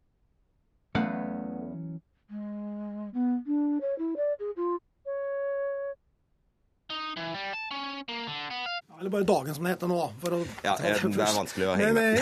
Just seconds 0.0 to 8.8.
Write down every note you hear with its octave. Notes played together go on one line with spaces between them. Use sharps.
E2 E3 F#3 A3 B3 C#4 F5 F#5
G#3
B3
D4
C#5
E4
D5
G#4
F4
C#5
D#4
E3
G3
A5
C#4
A#3
D3
B3
F5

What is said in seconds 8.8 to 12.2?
Ja, eller bare Dagen, som det heter nå. For å ja, det, det er vanskelig å henge med.